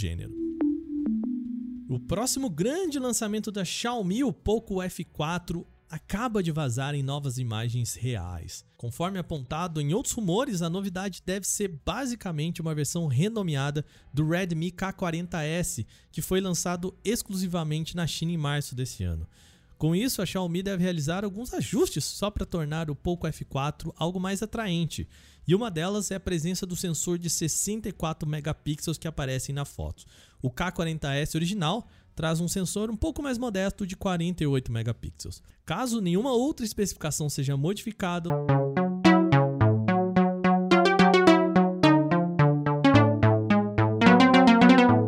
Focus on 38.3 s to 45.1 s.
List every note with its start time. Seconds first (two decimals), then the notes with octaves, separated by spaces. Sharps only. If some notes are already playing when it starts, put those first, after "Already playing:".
Already playing: D3
38.49 C#3
38.77 F#3
39.05 F#3 E4
39.32 C#3
39.61 A2
39.88 F#3
40.16 F#3
40.44 F#3
40.71 F#3 F4
40.85 G4
40.99 F#3 G4
41.14 F#4
41.27 F#3 E4
41.56 F#3
41.83 D3 D#4
42.11 F3
42.39 D3
42.66 D3
42.84 C#4
42.94 A2 D4
43.23 A2
43.50 G#3
43.78 A2
44.01 A#3
44.06 F#3 B3
44.20 C4
44.34 F#3 C4
44.47 A#3
44.61 F#3 B3
44.69 C4
44.78 B3
44.89 A2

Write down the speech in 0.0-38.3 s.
gênero. O próximo grande lançamento da Xiaomi, o Poco F4, acaba de vazar em novas imagens reais. Conforme apontado em outros rumores, a novidade deve ser basicamente uma versão renomeada do Redmi K40S, que foi lançado exclusivamente na China em março desse ano. Com isso, a Xiaomi deve realizar alguns ajustes só para tornar o Poco F4 algo mais atraente, e uma delas é a presença do sensor de 64 megapixels que aparecem na foto. O K40S original traz um sensor um pouco mais modesto de 48 megapixels. Caso nenhuma outra especificação seja modificada,